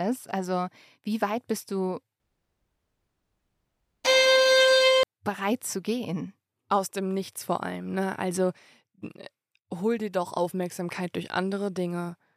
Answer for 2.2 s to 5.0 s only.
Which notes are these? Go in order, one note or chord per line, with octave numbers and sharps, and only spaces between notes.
C5